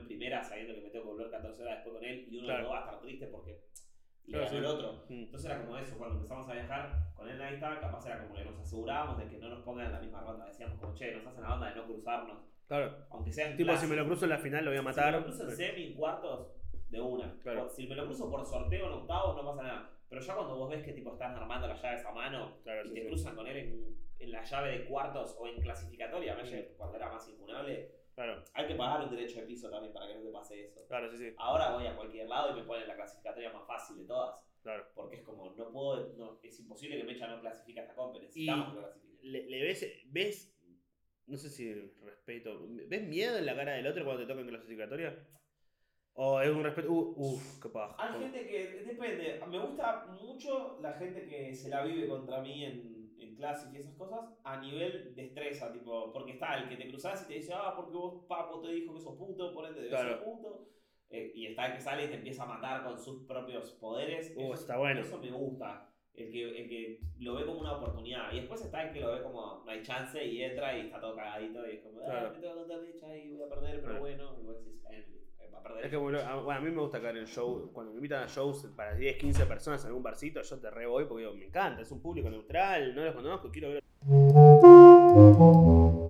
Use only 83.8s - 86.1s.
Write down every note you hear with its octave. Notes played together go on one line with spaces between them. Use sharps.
C#3
D3
F4
G#2
E3
E2